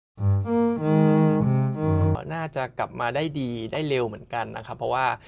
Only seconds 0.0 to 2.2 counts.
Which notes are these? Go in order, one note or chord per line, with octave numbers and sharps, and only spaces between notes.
G2
A#3
D#3 G#3
C3
F#2 D#3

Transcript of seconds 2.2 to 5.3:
น่าจะกลับมาได้ดีได้เร็วเหมือนกันนะครับ เพราะว่า